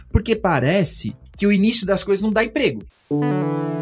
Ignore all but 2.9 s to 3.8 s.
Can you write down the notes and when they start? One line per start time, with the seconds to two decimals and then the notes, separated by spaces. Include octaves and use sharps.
3.11 D3
3.22 B3
3.31 F#3
3.42 E3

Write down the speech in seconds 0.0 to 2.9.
Porque parece que o início das coisas não dá emprego.